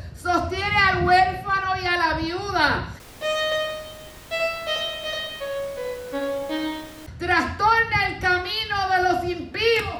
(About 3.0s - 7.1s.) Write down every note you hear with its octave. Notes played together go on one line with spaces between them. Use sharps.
D#5
E5
D#5
D#5
C#5
B4
C#4
D#4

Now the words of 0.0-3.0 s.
Sostiene al huérfano y a la viuda.